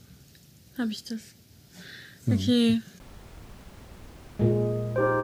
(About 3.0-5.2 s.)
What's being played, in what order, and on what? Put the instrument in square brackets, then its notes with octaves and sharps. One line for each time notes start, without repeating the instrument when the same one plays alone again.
[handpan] A#2 G#3
[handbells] D#4 G4 C5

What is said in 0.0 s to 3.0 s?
Habe ich das? Okay.